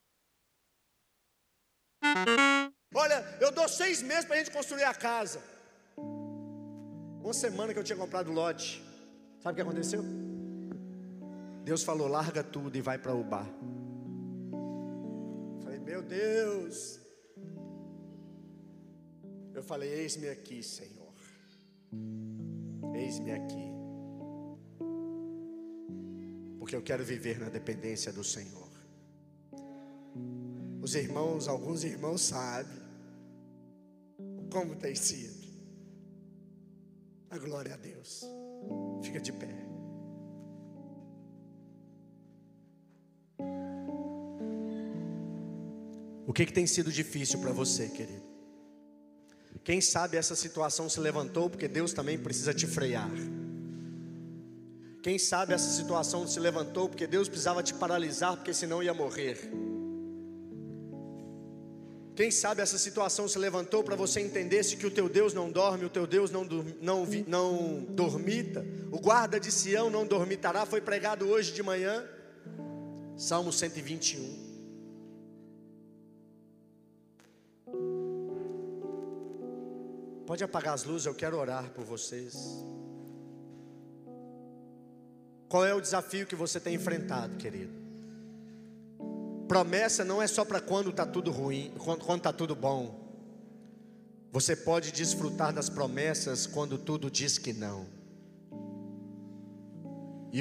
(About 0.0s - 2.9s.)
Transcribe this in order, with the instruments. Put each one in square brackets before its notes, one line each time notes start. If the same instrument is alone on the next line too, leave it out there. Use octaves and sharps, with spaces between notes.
[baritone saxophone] D4
F#3
A#3
C#4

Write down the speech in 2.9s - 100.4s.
Olha, eu dou seis meses para a gente construir a casa. Uma semana que eu tinha comprado o lote. Sabe o que aconteceu? Deus falou: larga tudo e vai para o bar. Meu Deus. Eu falei: Eis-me aqui, Senhor. Eis-me aqui. Porque eu quero viver na dependência do Senhor. Os irmãos, alguns irmãos sabem como tem sido. A glória a Deus. Fica de pé. O que, que tem sido difícil para você, querido? Quem sabe essa situação se levantou porque Deus também precisa te frear. Quem sabe essa situação se levantou porque Deus precisava te paralisar, porque senão ia morrer. Quem sabe essa situação se levantou para você entender se que o teu Deus não dorme, o teu Deus não, não, não dormita, o guarda de Sião não dormitará, foi pregado hoje de manhã, Salmo 121. Pode apagar as luzes, eu quero orar por vocês. Qual é o desafio que você tem enfrentado, querido? Promessa não é só para quando está tudo ruim, quando está tudo bom. Você pode desfrutar das promessas quando tudo diz que não. E